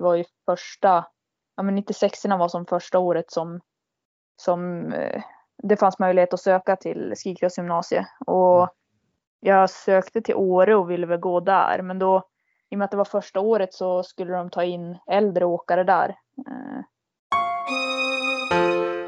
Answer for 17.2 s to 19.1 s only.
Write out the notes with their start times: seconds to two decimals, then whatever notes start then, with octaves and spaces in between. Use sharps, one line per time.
17.32 F5 C#6
17.69 C4 D#6
18.51 F3 A4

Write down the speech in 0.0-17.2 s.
var ju första ja men 96 var som första året som, som eh, det fanns möjlighet att söka till skikrossgymnasiet. Och mm. jag sökte till Åre och ville väl gå där. Men då, i och med att det var första året så skulle de ta in äldre åkare där. Eh,